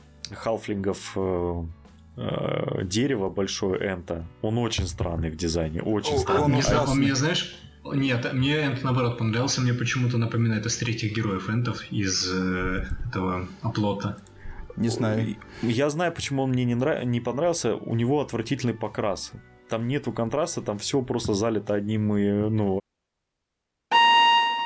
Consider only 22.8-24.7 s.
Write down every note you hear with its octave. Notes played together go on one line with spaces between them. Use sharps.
A#5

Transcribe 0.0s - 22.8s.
халфлингов э, э, дерево большое Энта. Он очень странный в дизайне, очень О, странный. Он, а он мне, знаешь, нет, мне Энт наоборот понравился, мне почему-то напоминает из третьих героев Энтов из э, этого оплота. Не знаю. Я знаю, почему он мне не, нрав... не понравился. У него отвратительный покрас. Там нету контраста, там все просто залито одним, и, ну,